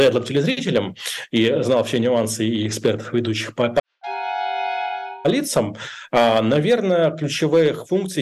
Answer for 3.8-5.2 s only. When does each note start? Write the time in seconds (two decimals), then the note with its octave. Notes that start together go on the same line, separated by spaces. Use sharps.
4.04 G4 F5 F#5 G#5 A#5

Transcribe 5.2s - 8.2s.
лицам. А, наверное, ключевые функции